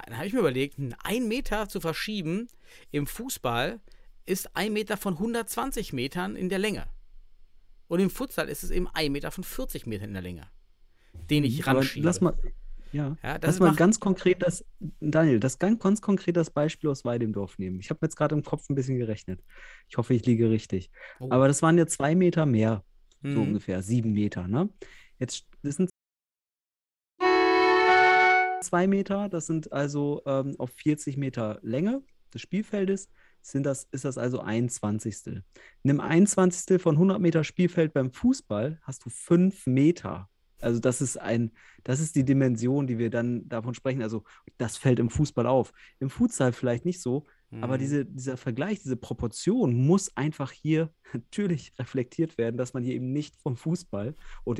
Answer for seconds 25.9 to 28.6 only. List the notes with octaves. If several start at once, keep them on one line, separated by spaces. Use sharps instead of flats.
E4 F#4 A4
F#5